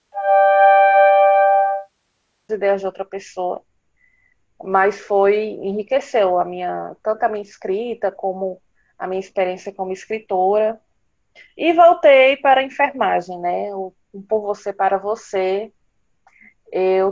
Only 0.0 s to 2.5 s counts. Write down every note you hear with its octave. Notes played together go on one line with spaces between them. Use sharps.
D5 G5